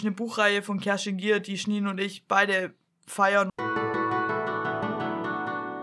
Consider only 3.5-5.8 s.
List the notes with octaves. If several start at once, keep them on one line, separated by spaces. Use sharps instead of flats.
A2 F#4 B4
A4 D5
A2 F#4 B4
F#4 B4
E3 E4 A4
D4 F#4
E3 B3 E4
A3 D4
F#3 B3 E4
D4 F#4
F#3
D4 F#4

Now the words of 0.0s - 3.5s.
eine Buchreihe von Kerstin Gier, die Schneen und ich beide feiern